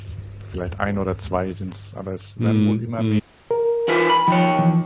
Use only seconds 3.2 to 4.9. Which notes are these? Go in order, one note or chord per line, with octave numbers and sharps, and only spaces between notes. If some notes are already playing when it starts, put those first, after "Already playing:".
A#4
E3 F4 B4
B5
D#3 F3 C#5
E3 F3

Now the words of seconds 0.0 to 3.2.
vielleicht ein oder zwei sind es, aber es werden mm, wohl immer mm.